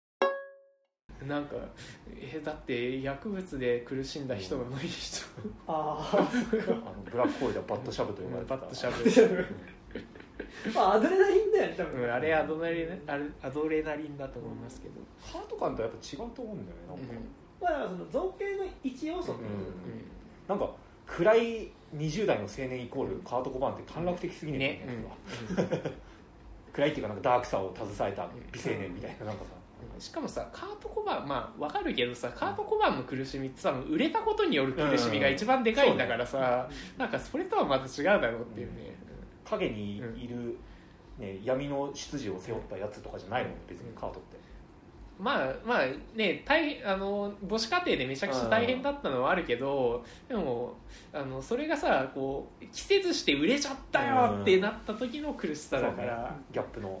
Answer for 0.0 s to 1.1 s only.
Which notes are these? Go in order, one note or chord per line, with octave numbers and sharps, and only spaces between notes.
C#5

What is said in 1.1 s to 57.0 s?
なんかえだって薬物で苦しんだ人が無理人あ あのブラックホールではバットシャブと呼ばれてた。バッとしゃべる、あまあアドレナリンだよね多分、うん、あれアドレナリンあれアドレナリンだと思いますけど、カート感とやっぱ違うと思うんだよねなんか、まあだからその造形の一要素ってことうんうなんか 暗い20代の青年イコールカート・コバーンって短絡的すぎん、ね。ね、暗いっていうかなんかダークさを携えた美青年みたいななんかさ。うんしかもさカート・コバーンまあわかるけどさカート・コバーンの苦しみってさ売れたことによる苦しみが一番でかいんだからさ、なんかそれとはまた違うだろうっていうね、影にいる、ね、闇の出自を背負ったやつとかじゃないの？別にカートってまあまあね大変あの母子家庭でめちゃくちゃ大変だったのはあるけどでもあのそれがさこう季節して売れちゃったよってなった時の苦しさだから、ギャップの。